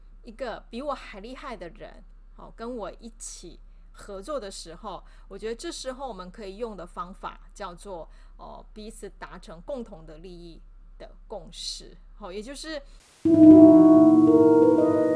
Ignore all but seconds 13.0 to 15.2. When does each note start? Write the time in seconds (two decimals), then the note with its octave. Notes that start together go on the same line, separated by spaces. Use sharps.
13.25 E4
13.34 D#4
13.43 E4
13.51 F#4
13.94 A#2 A#3 D#4
14.27 A#4
14.62 B4
14.78 D#5